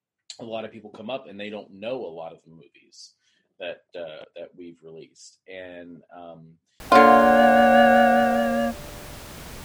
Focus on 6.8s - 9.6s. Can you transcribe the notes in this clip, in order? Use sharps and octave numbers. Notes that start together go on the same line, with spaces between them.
D3 A#3 F4 C#5 F#5